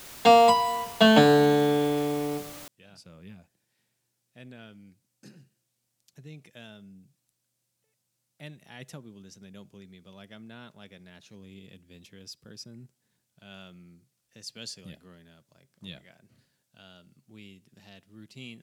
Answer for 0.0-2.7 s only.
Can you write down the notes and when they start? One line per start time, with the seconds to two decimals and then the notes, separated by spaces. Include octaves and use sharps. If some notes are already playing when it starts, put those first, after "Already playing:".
0.25 A#3
0.48 B5
1.01 A3
1.17 D3